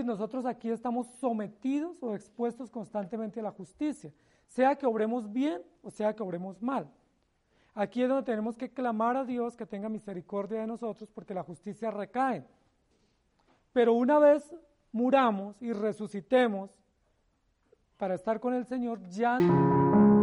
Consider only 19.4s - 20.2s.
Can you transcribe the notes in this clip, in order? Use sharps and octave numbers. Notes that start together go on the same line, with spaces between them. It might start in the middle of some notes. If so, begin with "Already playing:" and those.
Already playing: F3
C#3
C#3
G#3